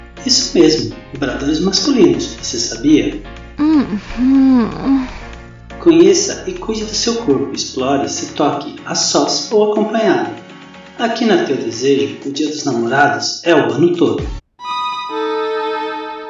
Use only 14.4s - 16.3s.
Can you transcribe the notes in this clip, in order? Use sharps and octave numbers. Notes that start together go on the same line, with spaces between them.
B5 D#6
D#4 A4